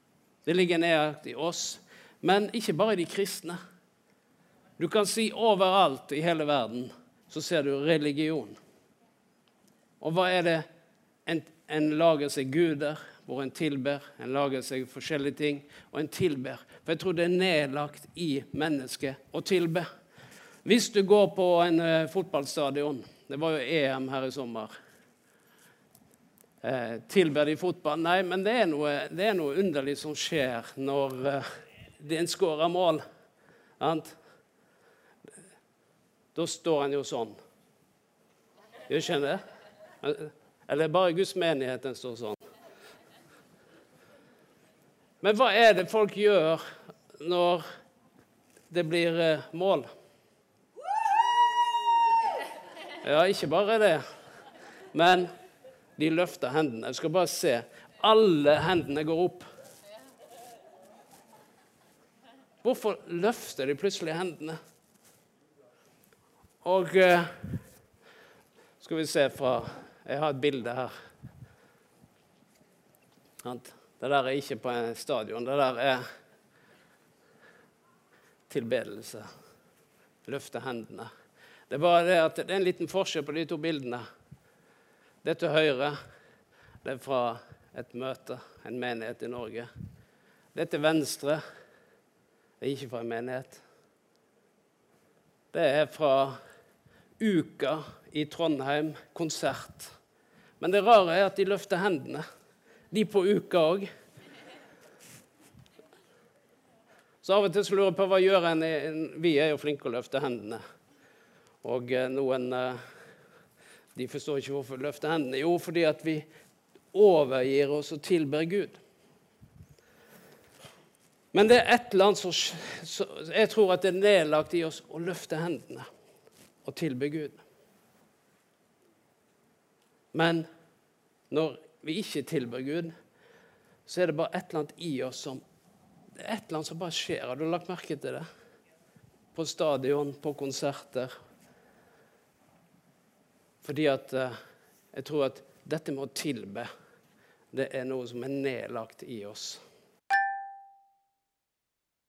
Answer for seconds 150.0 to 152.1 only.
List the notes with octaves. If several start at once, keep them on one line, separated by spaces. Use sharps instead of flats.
G5 G6 A6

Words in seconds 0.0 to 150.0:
Det ligger nært i oss, men ikke bare i de kristne. Du kan si overalt i hele verden så ser du religion. Og hva er det? En, en lager seg guder, hvor en tilber. En lager seg forskjellige ting, og en tilber. For jeg tror det er nedlagt i mennesket å tilbe. Hvis du går på en uh, fotballstadion Det var jo EM her i sommer. Uh, tilber de fotball? Nei, men det er noe, det er noe underlig som skjer når eh, en skårer mål. Ant? Da står en jo sånn. Gjør ikke en det? Eller bare Guds menighet en står sånn. Men hva er det folk gjør når det blir mål? Ja, ikke bare det. Men de løfter hendene. Jeg skal bare se. Alle hendene går opp. Hvorfor løfter de plutselig hendene? Og uh, skal vi se fra Jeg har et bilde her. Det der er ikke på en stadion. Det der er tilbedelse. Løfte hendene. Det er bare det at det er en liten forskjell på de to bildene. Det til høyre det er fra et møte, en menighet i Norge. Det til venstre det er ikke fra en menighet. Det er fra Uka i Trondheim, konsert. Men det rare er at de løfter hendene. De på Uka òg. Så av og til så lurer jeg på hva gjør en Vi er jo flinke å løfte hendene. Og eh, noen eh, de forstår ikke hvorfor vi løfter hendene. Jo, fordi at vi overgir oss og tilber Gud. Men det er et eller annet som Jeg tror at det er nedlagt i oss å løfte hendene og tilbe Gud. Men når vi ikke tilber Gud, så er det bare et eller annet i oss som det er et eller annet som bare skjer. Har du lagt merke til det? På stadion, på konserter, fordi at eh, jeg tror at dette med å tilbe, det er noe som er nedlagt i oss.